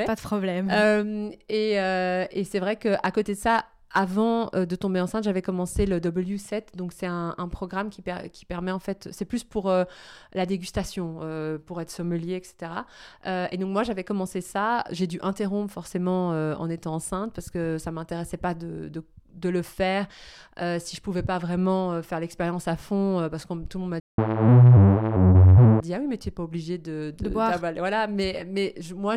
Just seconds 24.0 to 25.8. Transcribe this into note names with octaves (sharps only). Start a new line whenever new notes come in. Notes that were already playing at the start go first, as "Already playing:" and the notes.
A2
B2
G2
A2
F#2
F#2
B2
A2